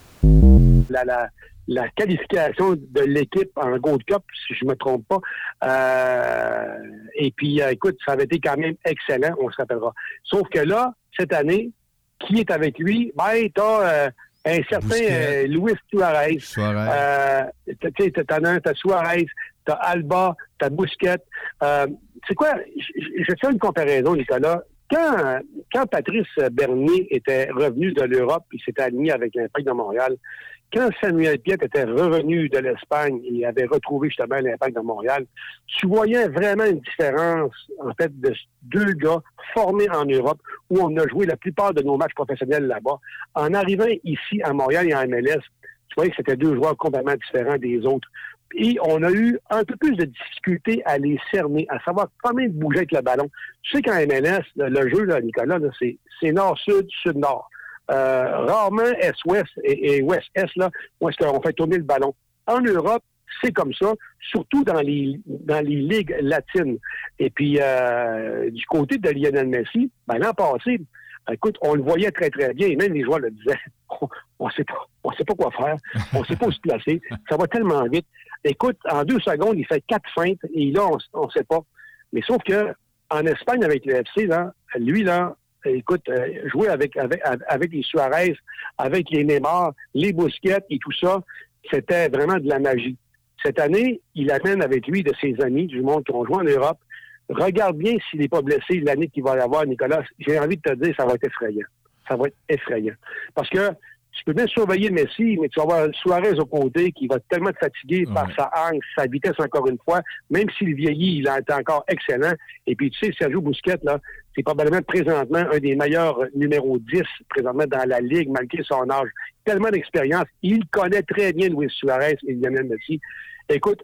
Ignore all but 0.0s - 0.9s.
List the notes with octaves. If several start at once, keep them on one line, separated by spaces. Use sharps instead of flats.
G#1
C2
F1